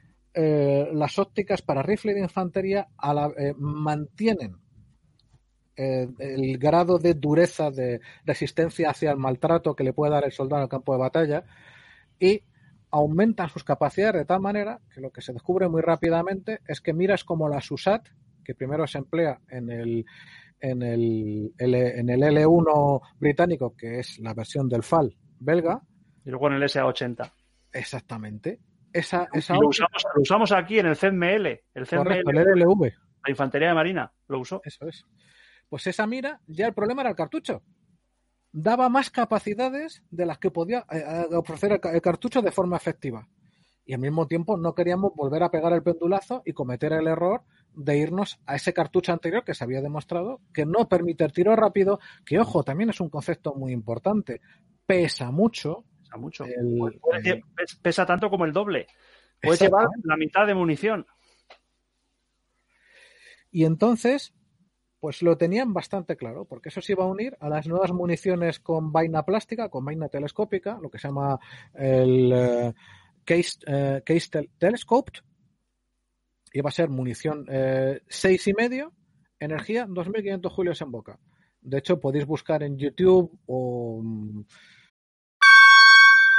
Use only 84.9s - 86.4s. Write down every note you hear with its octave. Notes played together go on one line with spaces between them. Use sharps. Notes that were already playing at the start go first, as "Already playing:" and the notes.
C#6 G6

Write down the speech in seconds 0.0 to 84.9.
eh, las ópticas para rifle de infantería eh, mantienen eh, el grado de dureza, de resistencia hacia el maltrato que le puede dar el soldado en el campo de batalla, y aumentan sus capacidades de tal manera que lo que se descubre muy rápidamente es que miras como la SUSAT, que primero se emplea en el, en el, en el L1 británico, que es la versión del FAL belga. Y luego en el SA80. Exactamente. Esa, esa lo, usamos, lo, usamos, aquí en el CML. El CML. el LLV. La Infantería de Marina lo usó. Eso es. Pues esa mira, ya el problema era el cartucho daba más capacidades de las que podía eh, eh, ofrecer el cartucho de forma efectiva. Y al mismo tiempo no queríamos volver a pegar el pendulazo y cometer el error de irnos a ese cartucho anterior que se había demostrado que no permite el tiro rápido, que ojo, también es un concepto muy importante. Pesa mucho. Pesa mucho. pesa tanto como el doble. Puede llevar la mitad de munición. Y entonces, pues lo tenían bastante claro, porque eso se iba a unir a las nuevas municiones con vaina plástica, con vaina telescópica, lo que se llama el eh, case, eh, case telescoped. Iba a ser munición eh, seis y medio, energía 2.500 julios en boca. De hecho, podéis buscar en YouTube o, mm,